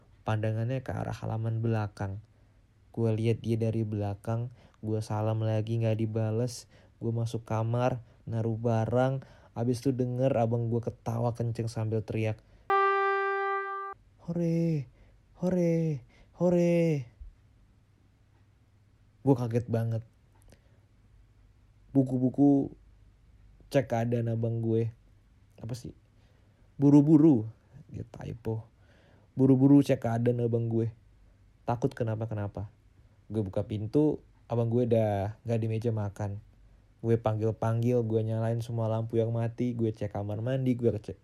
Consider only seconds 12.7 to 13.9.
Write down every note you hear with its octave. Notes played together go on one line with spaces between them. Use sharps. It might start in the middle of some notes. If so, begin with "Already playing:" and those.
Already playing: G4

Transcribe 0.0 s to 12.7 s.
pandangannya ke arah halaman belakang. Gue lihat dia dari belakang gue salam lagi nggak dibales. Gue masuk kamar naruh barang. Abis itu denger abang gue ketawa kenceng sambil teriak